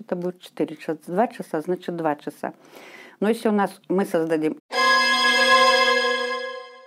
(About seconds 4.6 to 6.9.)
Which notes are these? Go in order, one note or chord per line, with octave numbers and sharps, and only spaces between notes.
B3 C5 C6 G#6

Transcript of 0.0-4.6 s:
это будет 4 часа, 2 часа, значит 2 часа. Но если у нас мы создадим